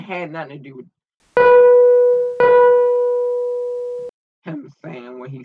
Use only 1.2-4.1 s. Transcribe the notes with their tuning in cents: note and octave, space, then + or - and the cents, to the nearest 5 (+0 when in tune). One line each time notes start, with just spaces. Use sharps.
B4 -10
B4 -15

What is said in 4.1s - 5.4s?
him saying what he